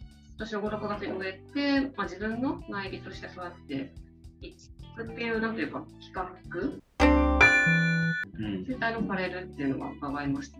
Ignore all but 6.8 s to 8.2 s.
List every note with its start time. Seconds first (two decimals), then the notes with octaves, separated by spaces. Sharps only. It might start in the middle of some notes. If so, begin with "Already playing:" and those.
7.00 C#2 C4 D4 G4
7.41 F#6 A6 D7
7.66 E3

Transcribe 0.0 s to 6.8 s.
今年の5、6月に植えて、まあ、自分の苗木としてそうやって っていう、なんていうか、企画、